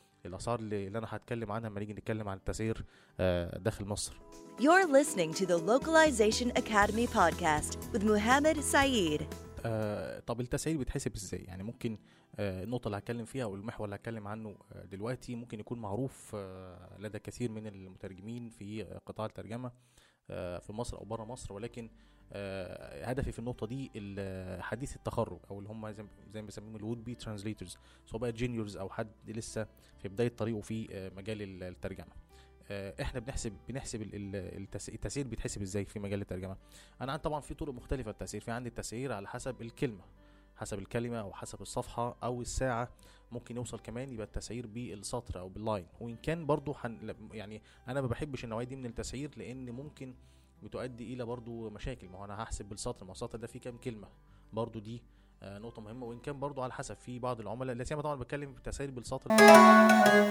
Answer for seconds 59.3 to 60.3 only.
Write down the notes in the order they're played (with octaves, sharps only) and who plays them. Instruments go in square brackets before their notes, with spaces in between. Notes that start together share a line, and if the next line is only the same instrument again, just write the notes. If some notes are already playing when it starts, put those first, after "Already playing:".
Already playing: [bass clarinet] A3
[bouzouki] G#4
E4
F#4
[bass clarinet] A3 [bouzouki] F#4
[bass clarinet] G#3
[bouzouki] G#4
[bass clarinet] G#3